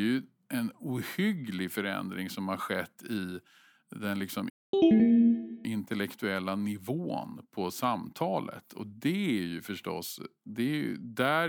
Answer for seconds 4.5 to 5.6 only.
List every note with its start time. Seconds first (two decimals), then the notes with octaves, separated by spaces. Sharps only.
4.73 G4
4.82 E4
4.91 A3
5.00 A#3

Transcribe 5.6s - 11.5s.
intellektuella nivån på samtalet. Och det är ju förstås, det är ju, där